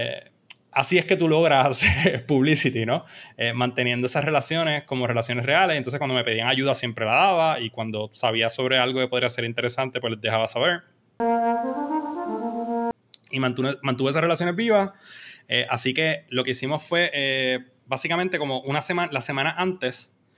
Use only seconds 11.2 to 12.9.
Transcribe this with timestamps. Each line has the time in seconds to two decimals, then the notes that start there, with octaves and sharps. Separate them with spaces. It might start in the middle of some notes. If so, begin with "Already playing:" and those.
Already playing: A#3
11.62 C4
11.75 D4
11.88 D#4
12.01 D4
12.14 F4
12.27 A3
12.39 A#3
12.52 A#3
12.66 A#3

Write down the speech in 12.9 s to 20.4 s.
Y mantuve, mantuve esas relaciones vivas. Eh, así que lo que hicimos fue, eh, básicamente, como una semana, la semana antes,